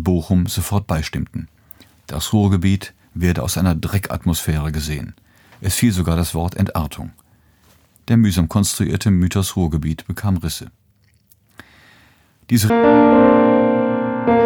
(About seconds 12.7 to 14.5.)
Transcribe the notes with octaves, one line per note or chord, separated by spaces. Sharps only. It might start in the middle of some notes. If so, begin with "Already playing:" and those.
Already playing: A#3
D4
C4
A#3